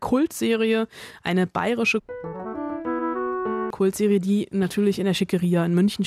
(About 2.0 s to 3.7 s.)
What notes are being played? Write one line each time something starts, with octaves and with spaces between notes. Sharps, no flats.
B4
E3 A4
F#3
A3 F#4
D4 E4
E4
B3 E4
E4
F#4
A3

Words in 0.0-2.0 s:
Kultserie, eine bayerische